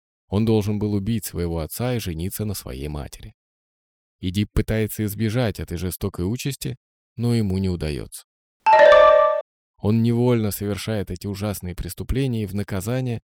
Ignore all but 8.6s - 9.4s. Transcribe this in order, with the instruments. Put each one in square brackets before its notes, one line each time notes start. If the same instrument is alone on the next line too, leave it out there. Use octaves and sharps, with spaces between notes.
[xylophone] A5
D#5
D5
C5
D6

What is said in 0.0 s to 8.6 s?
Он должен был убить своего отца и жениться на своей матери. Эдип пытается избежать этой жестокой участи, но ему не удается.